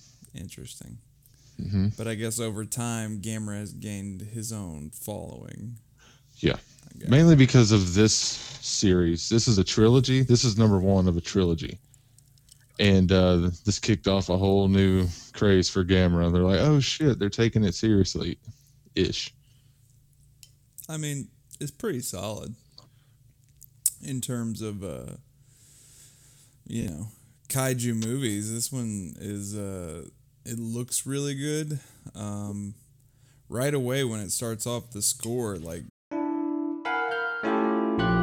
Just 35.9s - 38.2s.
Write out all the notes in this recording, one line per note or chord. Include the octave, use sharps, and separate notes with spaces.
D4 E4
A#4 F5 F#5 G#5 B5
F6 G6
A3 C#4 E4 F4 G4 A4
A#1 F4 G4 F#6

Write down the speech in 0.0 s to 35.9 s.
interesting. hmm But I guess over time, Gamera has gained his own following. Yeah. Mainly because of this series. This is a trilogy. This is number one of a trilogy. And uh, this kicked off a whole new craze for Gamera. They're like, oh shit, they're taking it seriously ish. I mean, it's pretty solid in terms of uh you know, kaiju movies. This one is uh it looks really good. Um right away when it starts off the score like